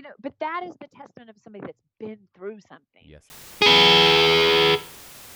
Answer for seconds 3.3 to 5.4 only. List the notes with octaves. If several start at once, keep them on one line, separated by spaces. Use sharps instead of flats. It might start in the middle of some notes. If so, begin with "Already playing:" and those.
G#4 B4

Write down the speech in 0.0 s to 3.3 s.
know, but that is the testament of somebody that's been through something. yes,